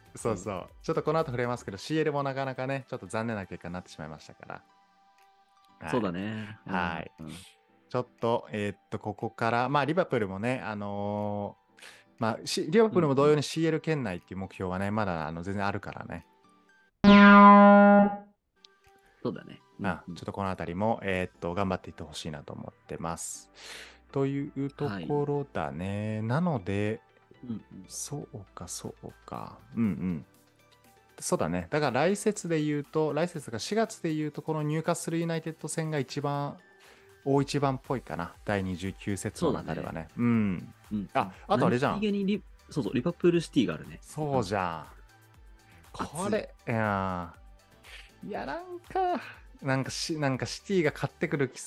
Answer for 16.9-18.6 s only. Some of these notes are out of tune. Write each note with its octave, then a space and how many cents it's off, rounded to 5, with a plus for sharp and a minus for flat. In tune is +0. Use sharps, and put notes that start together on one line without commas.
G#3 -40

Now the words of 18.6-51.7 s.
そうだね。あちょっとこのあたりも、えーっと、頑張っていってほしいなと思ってます。というところだね。なので、うんうんそうか、そうか。うんうん。そうだね。だから来節で言うと、来節が4月で言うと、このニューカッスルユナイテッド戦が一番、大一番っぽいかな。第29節の中ではね。うん。うんああとあれじゃんそうそう、リバプールシティがあるね。そうじゃん。これ、いやーいや、なんか、なんかし、なんかシティが勝ってくる